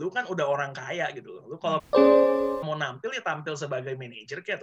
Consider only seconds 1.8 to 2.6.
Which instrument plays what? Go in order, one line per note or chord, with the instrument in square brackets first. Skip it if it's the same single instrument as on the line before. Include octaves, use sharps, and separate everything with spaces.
[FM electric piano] C#4 G#4 C5 D5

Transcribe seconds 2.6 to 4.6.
Hmm. mau nampil ya tampil sebagai manajer kayak